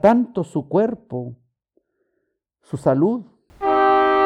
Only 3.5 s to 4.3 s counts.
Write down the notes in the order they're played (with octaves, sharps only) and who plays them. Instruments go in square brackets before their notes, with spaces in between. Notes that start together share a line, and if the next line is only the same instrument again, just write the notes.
[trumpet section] C4 D#4 G4